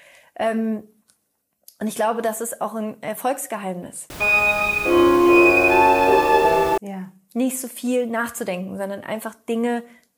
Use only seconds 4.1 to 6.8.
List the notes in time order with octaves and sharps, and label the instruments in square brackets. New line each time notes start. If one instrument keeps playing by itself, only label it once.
[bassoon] G#3 [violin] D#6
[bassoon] G#2 [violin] C#4 [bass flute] F4
[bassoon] F#2 [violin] D#7
[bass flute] F#4 [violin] A5
[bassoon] D#2 [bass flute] G4
[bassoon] E3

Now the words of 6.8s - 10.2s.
Ja. Nicht so viel nachzudenken, sondern einfach Dinge